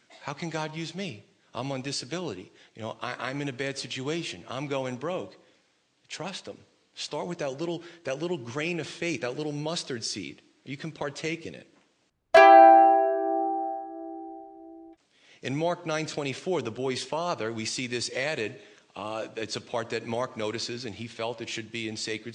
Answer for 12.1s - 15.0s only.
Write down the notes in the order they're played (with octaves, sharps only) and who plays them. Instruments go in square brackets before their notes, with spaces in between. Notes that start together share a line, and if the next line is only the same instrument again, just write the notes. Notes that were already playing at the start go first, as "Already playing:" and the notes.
[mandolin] E4 G4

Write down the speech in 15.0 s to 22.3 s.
In Mark 9:24, the boy's father, we see this added. Uh, it's a part that Mark notices, and he felt it should be in sacred